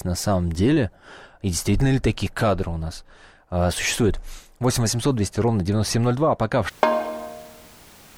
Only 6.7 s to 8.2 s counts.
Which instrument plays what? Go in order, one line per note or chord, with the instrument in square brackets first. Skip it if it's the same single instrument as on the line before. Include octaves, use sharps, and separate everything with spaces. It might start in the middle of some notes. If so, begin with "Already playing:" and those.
[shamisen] A#3 D#4 F4